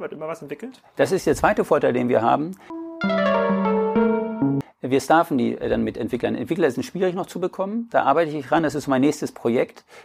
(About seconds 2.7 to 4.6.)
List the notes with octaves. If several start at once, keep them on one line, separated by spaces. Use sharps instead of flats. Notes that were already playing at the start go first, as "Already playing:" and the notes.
Already playing: E4
G3 F5
E5
D5
C#5
A#4
G3
A4
A3 A#4
C#3